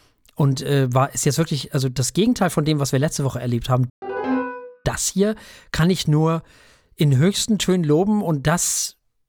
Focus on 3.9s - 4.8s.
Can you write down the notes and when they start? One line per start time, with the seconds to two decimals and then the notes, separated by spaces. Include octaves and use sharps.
4.02 G4
4.09 B4
4.17 G#4
4.24 C4
4.31 B4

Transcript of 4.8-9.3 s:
Das hier kann ich nur in höchsten Tönen loben und das